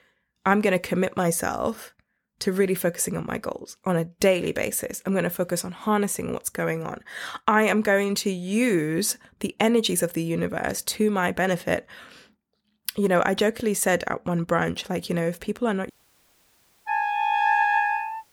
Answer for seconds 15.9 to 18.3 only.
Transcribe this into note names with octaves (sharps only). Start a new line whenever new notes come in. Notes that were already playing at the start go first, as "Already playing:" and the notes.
G#5 A5